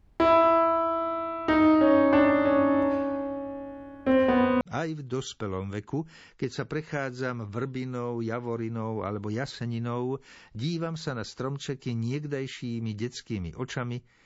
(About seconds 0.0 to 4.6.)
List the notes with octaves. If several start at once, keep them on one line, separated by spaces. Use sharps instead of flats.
E4
D#4
C#4
D4
C#4
C4
B3